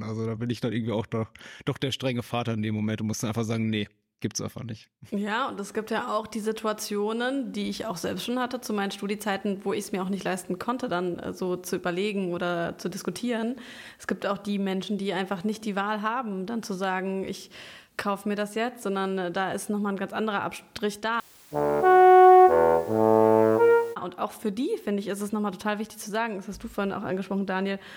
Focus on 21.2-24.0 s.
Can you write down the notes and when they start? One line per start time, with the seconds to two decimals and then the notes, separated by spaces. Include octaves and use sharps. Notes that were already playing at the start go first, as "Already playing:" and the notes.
21.53 D2
21.84 F#4
22.49 E2
22.90 A2
23.59 A#4